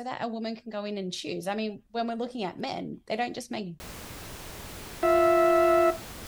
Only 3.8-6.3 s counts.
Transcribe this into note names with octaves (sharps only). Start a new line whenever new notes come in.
F4 E5